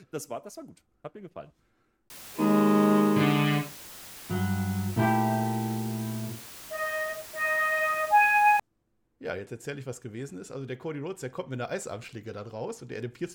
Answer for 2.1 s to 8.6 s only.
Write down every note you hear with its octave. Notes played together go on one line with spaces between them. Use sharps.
D#2 G#3
D3
G2 F#3
A#2 A3 E4 G4
D#5
D#5
G#5